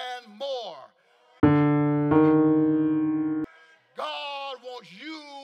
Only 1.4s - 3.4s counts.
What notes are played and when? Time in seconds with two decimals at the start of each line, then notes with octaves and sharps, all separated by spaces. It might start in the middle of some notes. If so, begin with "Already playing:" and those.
1.43 D3
2.11 D#3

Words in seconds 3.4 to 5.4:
God wants you